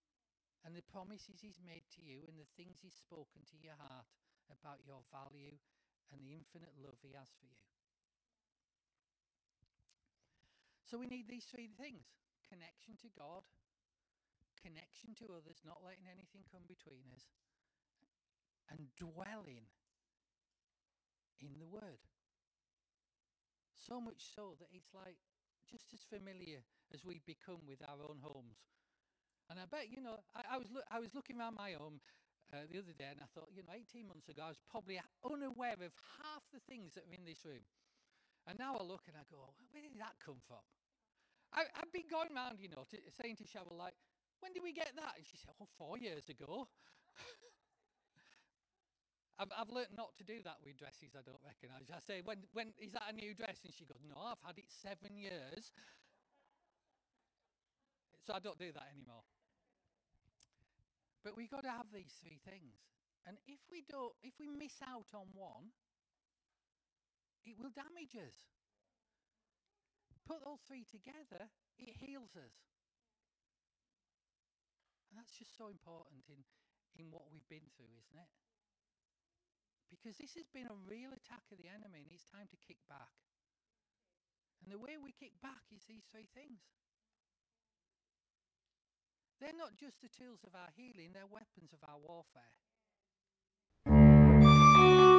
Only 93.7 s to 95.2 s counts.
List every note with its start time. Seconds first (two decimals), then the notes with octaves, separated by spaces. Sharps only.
93.87 D2
94.43 D6
94.78 F#4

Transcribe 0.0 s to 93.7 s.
and the promises He's made to you and the things He's spoken to your heart about your value and the infinite love He has for you. So we need these three things connection to God, connection to others, not letting anything come between us, and dwelling in the Word. So much so that it's like just as familiar as we become with our own homes. And I bet, you know, I, I was, lo- I was looking around my home uh, the other day and I thought, you know, 18 months ago, I was probably unaware of half the things that are in this room. And now I look and I go, where did that come from? I, have been going around, you know, to, saying to Cheryl, like, when did we get that? And she said, oh, four years ago. I've, I've learnt not to do that with dresses I don't recognise. I say, when, when is that a new dress? And she goes, no, I've had it seven years. So I don't do that anymore. But we've got to have these three things. And if we don't, if we miss out on one, it will damage us. Put all three together, it heals us. And that's just so important in, in what we've been through, isn't it? Because this has been a real attack of the enemy and it's time to kick back. And the way we kick back is these three things. They're not just the tools of our healing, they're weapons of our warfare.